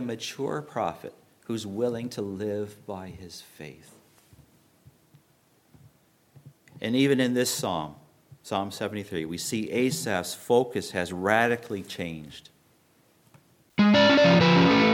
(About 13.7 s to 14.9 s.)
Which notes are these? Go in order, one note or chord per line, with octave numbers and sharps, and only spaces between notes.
G#3
C#4 D5
C#4
D5
F3
F3 B4
C#4
A3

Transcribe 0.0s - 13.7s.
mature prophet who's willing to live by his faith. And even in this psalm, Psalm 73, we see Asaph's focus has radically changed.